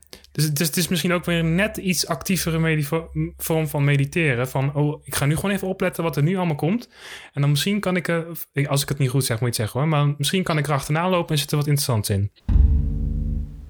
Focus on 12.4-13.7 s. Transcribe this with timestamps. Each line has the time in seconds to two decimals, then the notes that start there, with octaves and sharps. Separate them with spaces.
12.49 F#1 D2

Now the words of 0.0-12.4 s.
Dus is, het is misschien ook weer net iets actievere vorm van mediteren. Van, oh, ik ga nu gewoon even opletten wat er nu allemaal komt. En dan misschien kan ik, als ik het niet goed zeg, moet je het zeggen hoor. Maar misschien kan ik er achterna lopen en zit er wat interessants in.